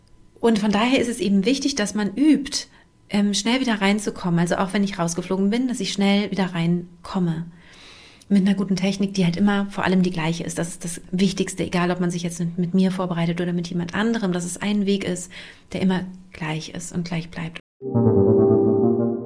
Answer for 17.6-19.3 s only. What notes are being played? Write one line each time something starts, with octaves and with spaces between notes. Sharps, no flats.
C3 G3 A#3 D4 G4
A#2
A2
G2
A2
A2
A2
A2
A#2
A#2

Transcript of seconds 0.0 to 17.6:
und von daher ist es eben wichtig, dass man übt, ähm, schnell wieder reinzukommen. Also auch wenn ich rausgeflogen bin, dass ich schnell wieder reinkomme. Mit einer guten Technik, die halt immer vor allem die gleiche ist. Das ist das Wichtigste, egal ob man sich jetzt mit, mit mir vorbereitet oder mit jemand anderem, dass es ein Weg ist, der immer gleich ist und gleich bleibt.